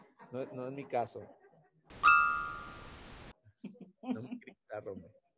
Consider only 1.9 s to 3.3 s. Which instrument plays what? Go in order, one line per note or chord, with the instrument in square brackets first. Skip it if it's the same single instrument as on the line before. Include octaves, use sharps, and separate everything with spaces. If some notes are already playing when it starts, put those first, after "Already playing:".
[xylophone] D6 D#6 F6 E7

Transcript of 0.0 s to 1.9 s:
No, no en mi caso.